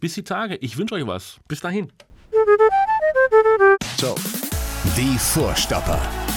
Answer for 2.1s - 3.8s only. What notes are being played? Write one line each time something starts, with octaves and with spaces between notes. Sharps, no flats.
A4
G#4
A4
G5
A5
D#5
C5
A4
A4
G4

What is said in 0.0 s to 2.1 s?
Bis die Tage. Ich wünsche euch was. Bis dahin.